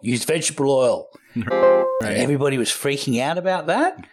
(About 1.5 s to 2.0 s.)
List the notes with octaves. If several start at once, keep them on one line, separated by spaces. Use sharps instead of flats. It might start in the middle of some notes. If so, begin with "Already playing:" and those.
Already playing: F3 G#3 C4 G4
C5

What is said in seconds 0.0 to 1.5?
Use vegetable oil. Right.